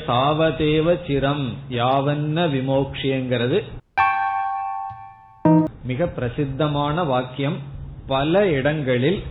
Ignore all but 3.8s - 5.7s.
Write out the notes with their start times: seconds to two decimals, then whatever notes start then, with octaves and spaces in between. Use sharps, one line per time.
3.98 G5 A5 C#6
5.45 E3 D#4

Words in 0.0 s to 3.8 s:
தாவதேவ சிரம் யாவன்ன விமோக்ஷியங்கிறது